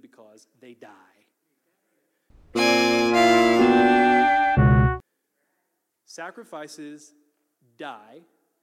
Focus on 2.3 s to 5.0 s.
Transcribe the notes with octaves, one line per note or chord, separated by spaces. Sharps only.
A#2 C4 D5 G#5
E4 F4 F5
B3 D4 F#4 G5
C#2 B2 F#4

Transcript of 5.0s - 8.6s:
Sacrifices die